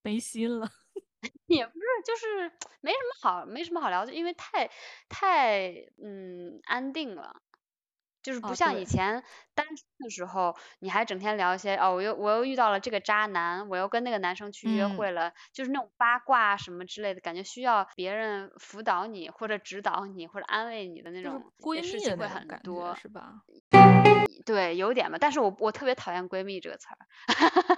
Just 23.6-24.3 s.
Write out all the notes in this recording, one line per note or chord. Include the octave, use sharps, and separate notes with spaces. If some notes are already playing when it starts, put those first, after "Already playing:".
B2 F#3 B3 G4
G#4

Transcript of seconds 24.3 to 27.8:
对，有点吧，但是我我特别讨厌闺蜜这个词儿，